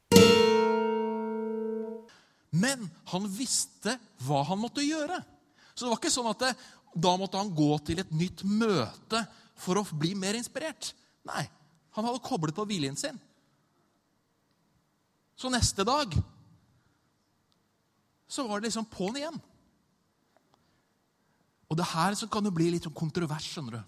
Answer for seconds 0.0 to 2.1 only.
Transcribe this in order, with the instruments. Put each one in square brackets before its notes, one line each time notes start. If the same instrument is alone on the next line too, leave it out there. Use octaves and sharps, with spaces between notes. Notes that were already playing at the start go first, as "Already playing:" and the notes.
[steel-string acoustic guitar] A3 A#4